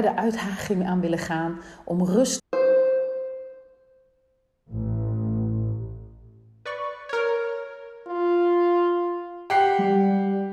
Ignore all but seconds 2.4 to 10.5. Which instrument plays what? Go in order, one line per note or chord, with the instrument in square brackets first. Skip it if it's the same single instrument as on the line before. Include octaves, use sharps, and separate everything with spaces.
[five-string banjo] C5
[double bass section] A1
[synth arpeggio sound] B4 D5 C#6
A#4 C#5
[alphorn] F4
[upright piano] G4 F#5 C7
[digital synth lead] G3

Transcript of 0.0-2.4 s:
de uitdaging aan willen gaan om rust